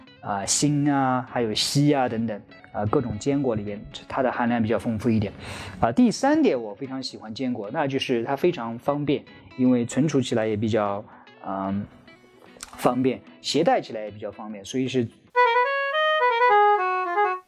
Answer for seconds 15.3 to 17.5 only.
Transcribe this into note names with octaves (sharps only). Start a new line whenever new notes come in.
B4
A#4
B4
C#5
D#5
B4
A#4
B4
G#4
F#4
F4
G#4
F#4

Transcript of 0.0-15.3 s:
啊锌啊，还有硒啊，等等，啊，各种坚果里边，它的含量比较丰富一点。啊，第三点，我非常喜欢坚果，那就是它非常方便，因为存储起来也比较，嗯，方便，携带起来也比较方便，所以是